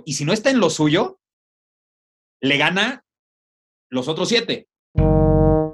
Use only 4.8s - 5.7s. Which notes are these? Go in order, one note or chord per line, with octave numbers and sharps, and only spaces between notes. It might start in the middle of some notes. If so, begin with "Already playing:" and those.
F#1 D#3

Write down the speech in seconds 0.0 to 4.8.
Y si no está en lo suyo, le gana los otros siete.